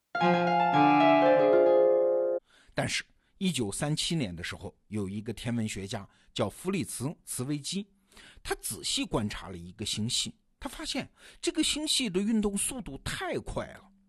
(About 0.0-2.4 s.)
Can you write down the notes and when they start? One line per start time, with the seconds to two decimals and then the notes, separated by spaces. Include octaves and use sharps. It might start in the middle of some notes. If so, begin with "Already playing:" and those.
0.15 F5
0.21 F3 G#5
0.33 G#5
0.47 F5
0.60 A5
0.73 D3 G#5
1.00 E5
1.22 C5 D5
1.39 G#4
1.53 F4
1.66 G#4